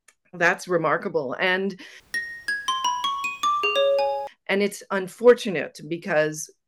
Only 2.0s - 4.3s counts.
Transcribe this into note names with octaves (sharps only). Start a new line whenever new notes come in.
A#6
G#6
C6
B5
C#6
D#7
D6
G#4
C#5
G#5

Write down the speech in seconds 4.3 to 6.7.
and it's unfortunate because